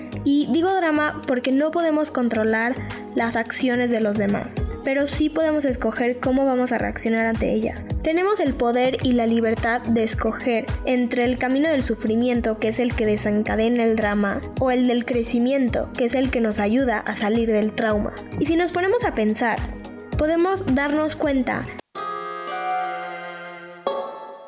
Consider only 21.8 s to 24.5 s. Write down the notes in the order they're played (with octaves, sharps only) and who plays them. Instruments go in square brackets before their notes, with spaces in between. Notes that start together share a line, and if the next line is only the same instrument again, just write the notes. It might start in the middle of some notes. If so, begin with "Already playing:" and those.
[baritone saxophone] F3 [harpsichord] G4 G#4 [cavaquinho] E5
[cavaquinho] D5 E5 F#5
[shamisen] C#5 [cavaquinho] E5 A5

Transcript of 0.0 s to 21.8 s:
y digo drama porque no podemos controlar las acciones de los demás, pero sí podemos escoger cómo vamos a reaccionar ante ellas. Tenemos el poder y la libertad de escoger entre el camino del sufrimiento, que es el que desencadena el drama, o el del crecimiento, que es el que nos ayuda a salir del trauma. Y si nos ponemos a pensar, podemos darnos cuenta